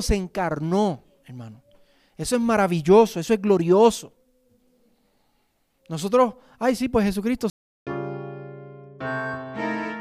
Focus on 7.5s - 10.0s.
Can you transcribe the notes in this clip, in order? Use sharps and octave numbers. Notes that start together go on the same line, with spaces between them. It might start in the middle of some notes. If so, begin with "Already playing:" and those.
C#3 G3 F4
C3 A4 C#6 G6
A3 D#4 E4 A4 A#4 F5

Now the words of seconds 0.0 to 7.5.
se encarnó, hermano. Eso es maravilloso, eso es glorioso. Nosotros, ay sí, pues Jesucristo